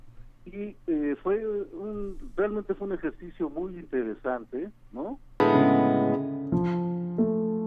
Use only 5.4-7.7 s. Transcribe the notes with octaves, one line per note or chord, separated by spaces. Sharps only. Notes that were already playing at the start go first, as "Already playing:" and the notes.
Already playing: A2 D3 G#3 B3
C#3
F3
A3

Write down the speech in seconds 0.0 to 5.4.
y eh, fue un realmente fue un ejercicio muy interesante no